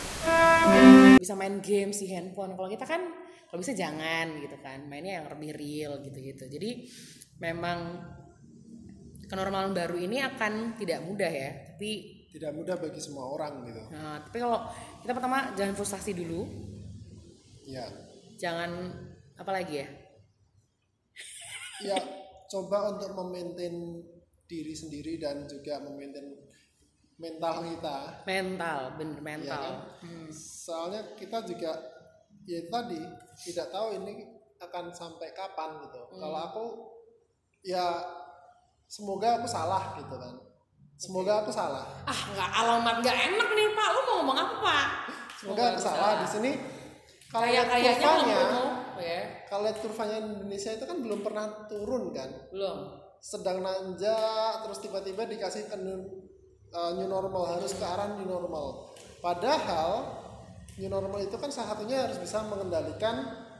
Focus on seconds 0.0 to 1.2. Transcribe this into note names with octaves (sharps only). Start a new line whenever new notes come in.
E4
G3 C4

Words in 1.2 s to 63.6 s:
bisa main game di handphone kalau kita kan kalau bisa jangan gitu kan mainnya yang lebih real gitu-gitu jadi memang kenormalan baru ini akan tidak mudah ya tapi tidak mudah bagi semua orang gitu nah, tapi kalau kita pertama jangan frustasi dulu ya jangan apa lagi ya? Ya coba untuk memaintain diri sendiri dan juga memaintain mental kita. Mental bener ya mental. kan? soalnya kita juga ya tadi tidak tahu ini akan sampai kapan gitu. Kalau aku ya semoga aku salah gitu kan. Semoga aku salah. Ah nggak alamat nggak enak nih pak. Lu mau ngomong apa pak? Semoga aku salah di sini kalau kayak lihat kayaknya kurvanya ya kalau lihat kurvanya Indonesia itu kan belum pernah turun kan belum sedang nanjak terus tiba-tiba dikasih kenur uh, new normal harus ke arah new normal padahal new normal itu kan salah satunya harus bisa mengendalikan